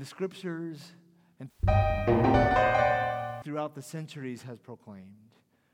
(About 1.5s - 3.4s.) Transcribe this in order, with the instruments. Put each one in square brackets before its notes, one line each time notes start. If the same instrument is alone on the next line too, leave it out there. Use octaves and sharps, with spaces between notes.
[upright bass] G2
[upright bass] F#2 [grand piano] D#5 G5
[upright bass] G2
A#2
A2
[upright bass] C3 [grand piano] G5
[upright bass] A#2 [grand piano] D5 F#5
[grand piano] F#5
C5 D#5
G5
D5 F#5